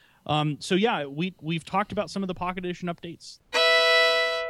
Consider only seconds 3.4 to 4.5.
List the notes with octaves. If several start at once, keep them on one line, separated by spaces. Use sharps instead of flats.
B4 E5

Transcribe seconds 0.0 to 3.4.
Um, so yeah, we we've talked about some of the Pocket Edition updates.